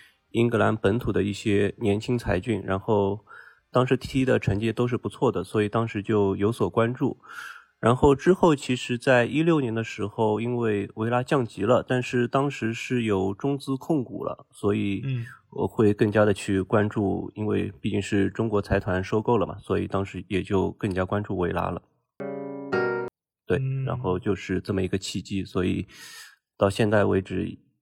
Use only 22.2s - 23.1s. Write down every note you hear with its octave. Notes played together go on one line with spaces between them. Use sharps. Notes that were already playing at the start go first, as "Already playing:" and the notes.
Already playing: C#3 G3
B2 G3 A#4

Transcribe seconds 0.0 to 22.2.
英格兰本土的一些年轻才俊。然后当时踢的成绩都是不错的，所以当时就有所关注。然后之后，其实，在一六年的时候，因为维拉降级了，但是当时是有中资控股了，所以我会更加的去关注，因为毕竟是中国财团收购了嘛，所以当时也就更加关注维拉了。